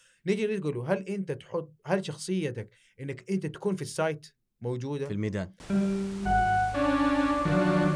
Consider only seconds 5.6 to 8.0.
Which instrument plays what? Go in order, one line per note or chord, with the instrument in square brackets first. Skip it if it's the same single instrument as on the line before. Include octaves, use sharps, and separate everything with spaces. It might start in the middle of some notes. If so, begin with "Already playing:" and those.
[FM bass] G3
[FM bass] G#1 [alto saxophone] F#5
[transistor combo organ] C#4 D4 [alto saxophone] D5
[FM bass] D#3 [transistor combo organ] F3 F#3 D4